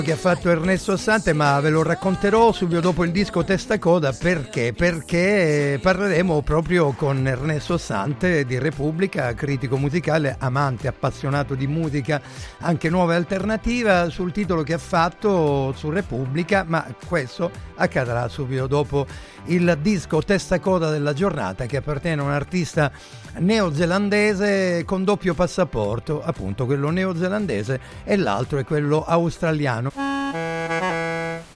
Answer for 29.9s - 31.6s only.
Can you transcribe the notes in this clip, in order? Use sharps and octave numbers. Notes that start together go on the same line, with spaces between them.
C#4
E3
E3
F#3
E3